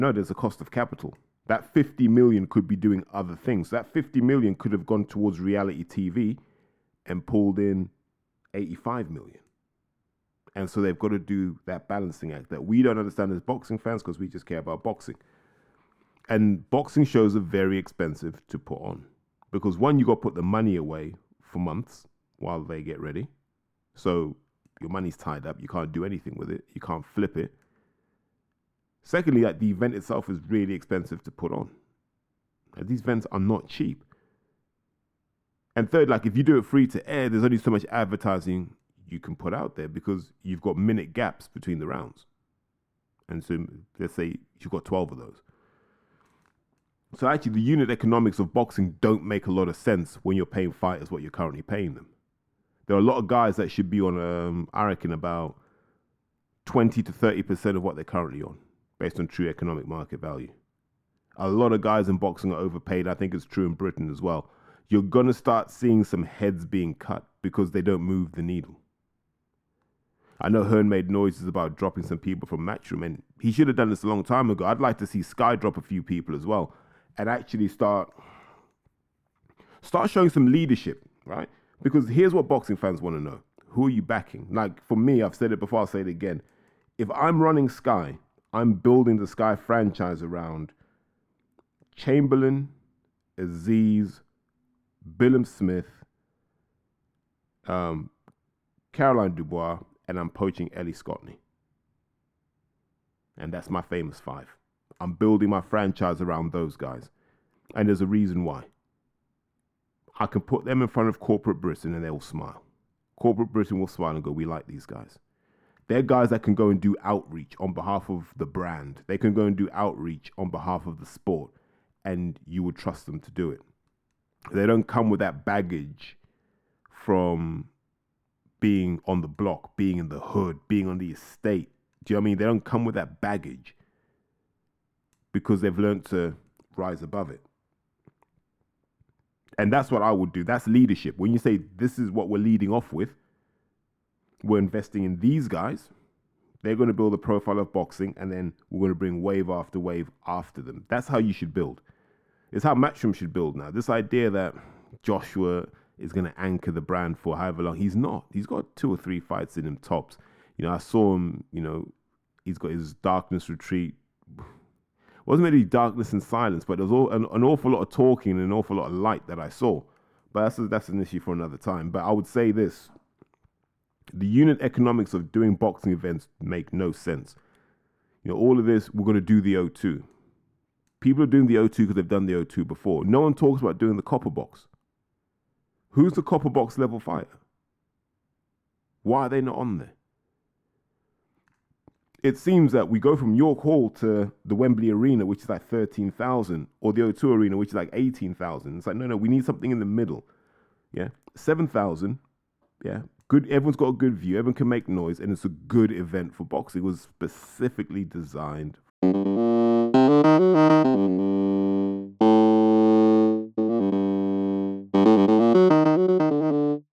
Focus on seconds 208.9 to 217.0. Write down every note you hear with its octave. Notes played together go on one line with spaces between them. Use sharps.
F#2
G2
G2
A#2
C3
D3
D#3
F#3
D#3
D#3
C3
G2
F#2
G2
A2
A2
A#2
G2
G2
G2
A2
G2
A2
A#2
F#3
D#3
D#3
F#3
F#3
D#3
D3
D#3
D3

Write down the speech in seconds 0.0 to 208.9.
no, there's a cost of capital That 50 million could be doing other things. That 50 million could have gone towards reality TV and pulled in 85 million. And so they've got to do that balancing act that we don't understand as boxing fans because we just care about boxing. And boxing shows are very expensive to put on because one, you got to put the money away for months while they get ready. So your money's tied up. You can't do anything with it. You can't flip it. Secondly, like the event itself is really expensive to put on. And these events are not cheap. And third, like if you do it free to air, there's only so much advertising you can put out there because you've got minute gaps between the rounds. And so let's say you've got 12 of those. So actually, the unit economics of boxing don't make a lot of sense when you're paying fighters what you're currently paying them. There are a lot of guys that should be on, um, I reckon, about 20 to 30% of what they're currently on, based on true economic market value. A lot of guys in boxing are overpaid. I think it's true in Britain as well. You're going to start seeing some heads being cut because they don't move the needle. I know Hearn made noises about dropping some people from Matchroom, and he should have done this a long time ago. I'd like to see Sky drop a few people as well and actually start start showing some leadership, right? Because here's what boxing fans want to know: Who are you backing? Like for me, I've said it before. I'll say it again. If I'm running Sky, I'm building the Sky franchise around Chamberlain, Azeez, Billam Smith, um, Caroline Dubois, and I'm poaching Ellie Scotney. And that's my famous five. I'm building my franchise around those guys. And there's a reason why. I can put them in front of corporate Britain and they will smile. Corporate Britain will smile and go, We like these guys. They're guys that can go and do outreach on behalf of the brand. They can go and do outreach on behalf of the sport, and you would trust them to do it. They don't come with that baggage from being on the block, being in the hood, being on the estate. Do you know what I mean? They don't come with that baggage because they've learned to rise above it. And that's what I would do. That's leadership. When you say this is what we're leading off with, we're investing in these guys. They're going to build a profile of boxing, and then we're going to bring wave after wave after them. That's how you should build. It's how Matchroom should build now. This idea that Joshua is going to anchor the brand for however long, he's not. He's got two or three fights in him tops. You know, I saw him, you know, he's got his darkness retreat wasn't really darkness and silence, but there was all, an, an, awful lot of talking and an awful lot of light that I saw. But that's a, that's an issue for another time. But I would say this: the unit economics of doing boxing events make no sense. You know, all of this we're going to do the O2. People are doing the O2 because they've done the O2 before. No one talks about doing the copper box. Who's the copper box level fighter? Why are they not on there? It seems that we go from York Hall to the Wembley Arena, which is like 13,000, or the O2 Arena, which is like 18,000. It's like, no, no, we need something in the middle. Yeah. 7,000. Yeah. Good. Everyone's got a good view. Everyone can make noise. And it's a good event for boxing. It was specifically designed